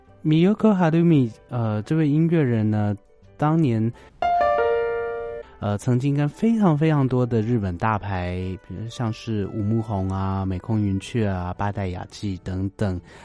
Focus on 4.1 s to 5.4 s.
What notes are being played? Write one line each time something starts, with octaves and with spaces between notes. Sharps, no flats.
F5
D5
A#4